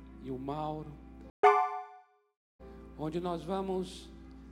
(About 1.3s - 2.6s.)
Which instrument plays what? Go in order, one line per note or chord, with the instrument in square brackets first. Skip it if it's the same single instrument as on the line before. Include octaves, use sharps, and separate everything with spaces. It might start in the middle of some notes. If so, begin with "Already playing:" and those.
[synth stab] G#4 F#5 A5 C6 D6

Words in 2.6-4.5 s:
onde nós vamos